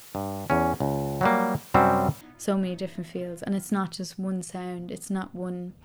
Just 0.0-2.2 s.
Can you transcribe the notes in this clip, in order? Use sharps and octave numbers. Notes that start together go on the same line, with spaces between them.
G2
E2 C#4
C#2
F#3 G3 A#3
F#2 C3 G3 C4 C#4 F#4